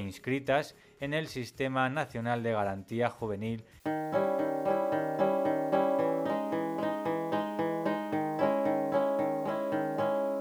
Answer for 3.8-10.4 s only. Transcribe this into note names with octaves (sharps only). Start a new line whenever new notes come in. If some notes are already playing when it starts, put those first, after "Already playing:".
D#3
G3 C#4 E4
D#3
G3 C#4 E4
D#3
G3 C#4 E4
D#3
G3 C#4 E4
E3
G#3 D#4
E3
G#3 D#4
E3
G#3 D#4
E3
G#3 D#4
D#3
G#3 C#4 E4
D#3
G#3 C#4 E4
D#3
G#3 C#4 E4
D#3
G#3 C#4 E4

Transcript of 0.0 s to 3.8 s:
inscritas en el Sistema Nacional de Garantía Juvenil